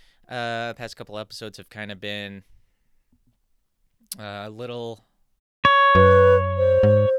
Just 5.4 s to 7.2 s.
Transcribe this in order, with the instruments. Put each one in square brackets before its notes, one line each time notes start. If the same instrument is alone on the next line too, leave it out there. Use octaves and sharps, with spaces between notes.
[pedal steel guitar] C#5
[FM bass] F#2 [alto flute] B4
[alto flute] C5
[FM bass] G#2